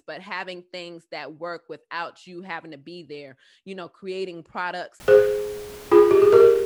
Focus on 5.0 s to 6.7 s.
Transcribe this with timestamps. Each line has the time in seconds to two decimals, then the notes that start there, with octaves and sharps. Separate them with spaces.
5.08 G#4 C5
5.92 F4 G#4
6.11 G4
6.22 G#4
6.32 G4 A#4